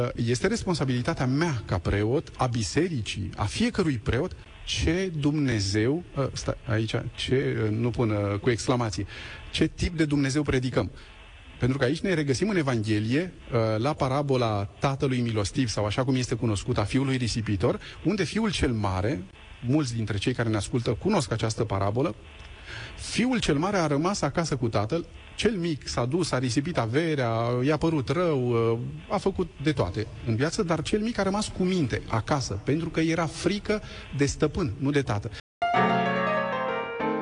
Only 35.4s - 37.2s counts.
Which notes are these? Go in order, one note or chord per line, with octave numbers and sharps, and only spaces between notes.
F5
C3 F#3 A3 F#5
F5
C#5
C#5
D#5
C#5
C5
A#4
A#4
D#3 A3 C4 D#4 A4